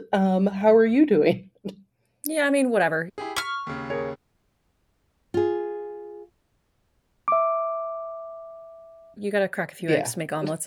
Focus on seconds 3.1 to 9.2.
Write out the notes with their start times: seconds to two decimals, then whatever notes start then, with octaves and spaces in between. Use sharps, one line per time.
3.18 E4 G4 G#4
3.36 C#6 F6 B6
3.67 D#2 C#3
3.90 G#4 A#4 C#5
5.34 F4 G#4
7.28 E5 D6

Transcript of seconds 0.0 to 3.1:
Um, how are you doing? Yeah, I mean, whatever.